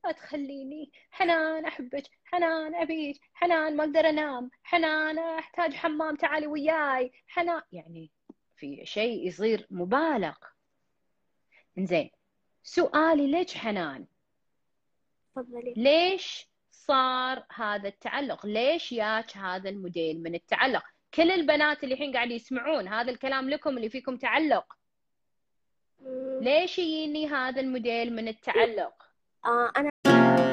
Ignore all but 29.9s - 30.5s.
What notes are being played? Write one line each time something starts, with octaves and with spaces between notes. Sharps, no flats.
C3 F3 A#3 C#4
C3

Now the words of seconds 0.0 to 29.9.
لا تخليني. حنان أحبك. حنان أبيك. حنان ما أقدر أنام. حنان أحتاج حمام تعالي وياي. حنان. يعني في شيء يصير مبالغ. زين سؤالي ليش حنان؟ تفضلي. ليش صار هذا التعلق؟ ليش ياك هذا الموديل من التعلق؟ كل البنات اللي الحين قاعد يسمعون هذا الكلام لكم اللي فيكم تعلق. ليش يجيني هذا الموديل من التعلق؟ آه أنا